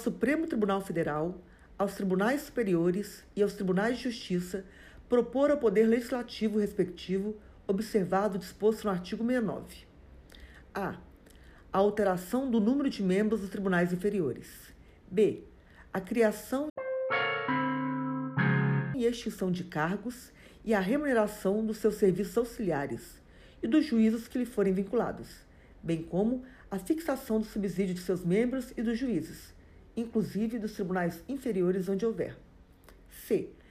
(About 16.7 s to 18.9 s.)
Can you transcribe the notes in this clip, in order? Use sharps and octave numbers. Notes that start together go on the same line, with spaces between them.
C5
A4 A#4 C#5 D5 F5 F#5
D3 C4 B5
C#3 F3 F#3 G#3 B3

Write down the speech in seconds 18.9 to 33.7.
e extinção de cargos e a remuneração dos seus serviços auxiliares e dos juízos que lhe forem vinculados, bem como a fixação do subsídio de seus membros e dos juízes, inclusive dos tribunais inferiores onde houver. C.